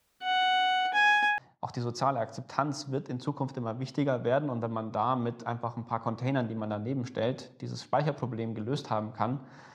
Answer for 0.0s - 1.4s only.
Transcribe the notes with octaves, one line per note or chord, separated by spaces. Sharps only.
F#5
G#5